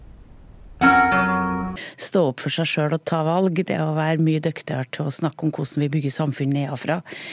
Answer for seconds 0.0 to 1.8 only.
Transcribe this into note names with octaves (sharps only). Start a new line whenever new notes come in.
F2 C4 C#4 A#4 F#5
F#3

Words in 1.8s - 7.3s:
stå opp for seg sjøl og ta valg. Det å være mye dyktigere til å snakke om hvordan vi bygger samfunn nedenfra,